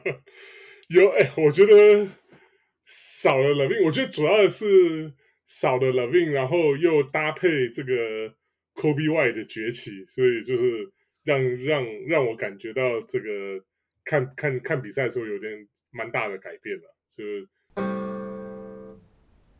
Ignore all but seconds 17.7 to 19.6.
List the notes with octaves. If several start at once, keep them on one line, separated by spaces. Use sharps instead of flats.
A2 C3 G3